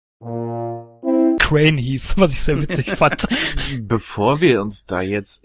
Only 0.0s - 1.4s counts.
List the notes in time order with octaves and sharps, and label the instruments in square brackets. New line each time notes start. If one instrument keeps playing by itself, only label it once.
[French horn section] A#2
C4 E4